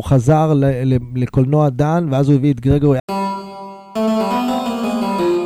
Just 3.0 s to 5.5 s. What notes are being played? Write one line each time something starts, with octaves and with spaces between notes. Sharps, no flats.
G3
A3
A3
G3
B3
C4
A#3
G#3
G3
F3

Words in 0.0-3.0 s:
חזר ל- ל- לקולנוע דן, ואז הוא הביא את גרגורי